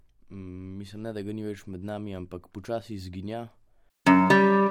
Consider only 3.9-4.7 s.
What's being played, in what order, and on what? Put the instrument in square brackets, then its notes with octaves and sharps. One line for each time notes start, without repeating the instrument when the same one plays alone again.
[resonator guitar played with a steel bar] F#2
G3